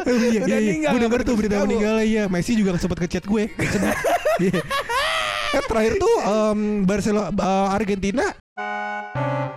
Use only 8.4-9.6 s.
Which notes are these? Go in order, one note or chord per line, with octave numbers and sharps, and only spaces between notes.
G#3 F#5
C3 C#4 D4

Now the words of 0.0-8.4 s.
Oh, iya, udah iya, iya. meninggal. Gue denger tuh berita meninggal iya. Messi juga sempat ngechat gue. Iya. Eh, terakhir tuh em, Barcelona eh, Argentina